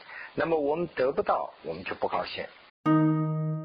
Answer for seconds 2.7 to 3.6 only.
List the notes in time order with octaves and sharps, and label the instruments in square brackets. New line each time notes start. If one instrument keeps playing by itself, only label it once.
[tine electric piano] D#3 [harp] D#4